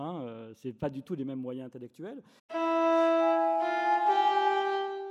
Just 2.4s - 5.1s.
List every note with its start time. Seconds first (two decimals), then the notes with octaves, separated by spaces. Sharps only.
2.52 E4
3.20 G#5
3.61 F4
4.08 G4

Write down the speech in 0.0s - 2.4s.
Hein. Euh, c'est pas du tout les mêmes moyens intellectuels,